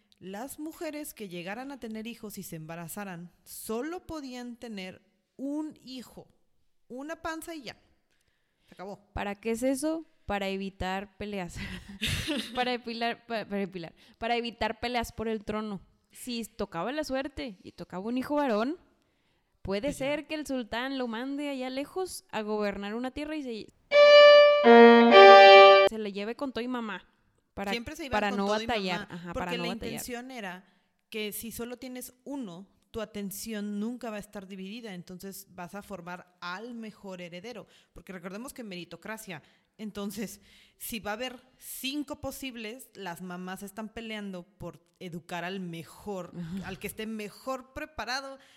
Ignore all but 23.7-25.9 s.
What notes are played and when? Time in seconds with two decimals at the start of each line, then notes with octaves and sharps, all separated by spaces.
23.92 D5
24.64 A#3
25.12 G4 D5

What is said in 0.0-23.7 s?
las mujeres que llegaran a tener hijos y se embarazaran solo podían tener un hijo, una panza y ya. Se acabó. ¿Para qué es eso? Para evitar peleas. para, epilar, para, para epilar. Para evitar peleas por el trono. Si tocaba la suerte y tocaba un hijo varón, puede ser que el sultán lo mande allá lejos a gobernar una tierra y se,